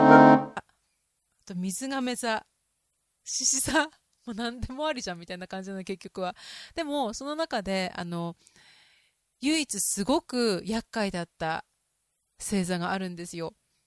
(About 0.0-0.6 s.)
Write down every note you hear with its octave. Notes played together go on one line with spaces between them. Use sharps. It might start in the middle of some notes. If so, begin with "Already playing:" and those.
Already playing: D3 A3 C4 D#4
A#4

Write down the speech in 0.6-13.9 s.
あと水亀座。獅子座。もう何でもありじゃんみたいな感じの結局は。でもその中であの唯一すごく厄介だった星座があるんですよ。